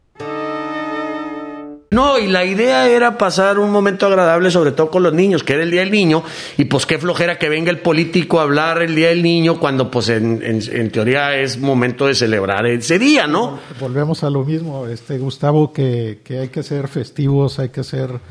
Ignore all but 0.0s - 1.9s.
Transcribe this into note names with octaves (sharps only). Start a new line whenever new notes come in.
D3 D#4 A4 D#5